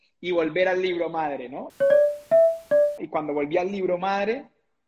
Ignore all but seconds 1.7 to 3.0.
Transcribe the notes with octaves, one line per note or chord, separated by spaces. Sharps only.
C#5
D5
E5
D5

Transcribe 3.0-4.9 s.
Y cuando volví al libro madre,